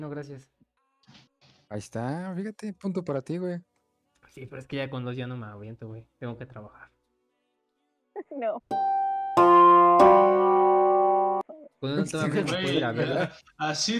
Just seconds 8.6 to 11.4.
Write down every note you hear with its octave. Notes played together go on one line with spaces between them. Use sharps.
G5
F3 F4
G3 F#4 G4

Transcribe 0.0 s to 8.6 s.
no, gracias. Ahí está, fíjate, punto para ti, güey. Sí, pero es que ya con dos ya no me aviento, güey. Tengo que trabajar. No.